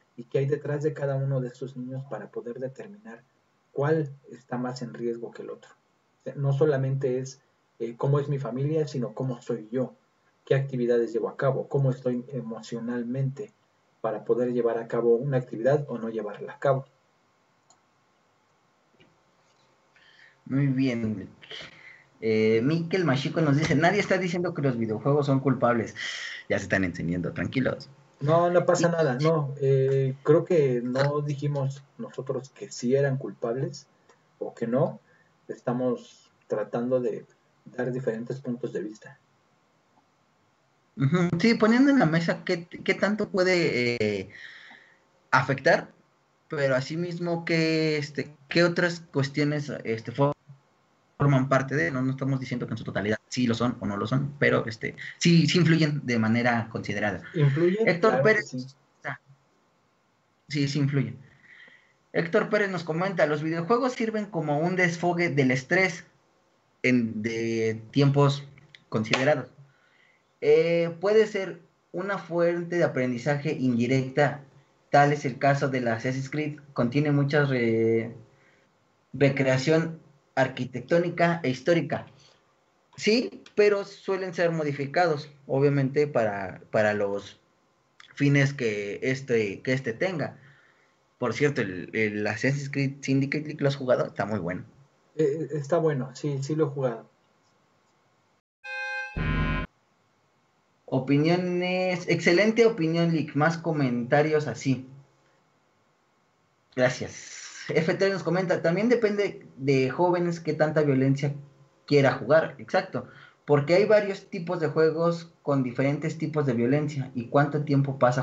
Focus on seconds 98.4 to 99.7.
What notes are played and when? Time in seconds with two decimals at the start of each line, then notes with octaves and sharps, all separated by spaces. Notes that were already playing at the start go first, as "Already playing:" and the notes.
98.64 C5 G#5
99.17 F1 D#2 D3 G#3